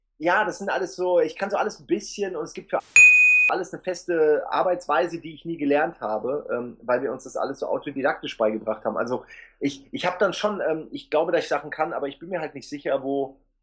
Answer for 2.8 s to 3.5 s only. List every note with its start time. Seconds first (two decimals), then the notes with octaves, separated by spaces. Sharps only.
2.96 D#7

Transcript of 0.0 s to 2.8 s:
Ja, das sind alles so, ich kann so alles ein bisschen und es gibt für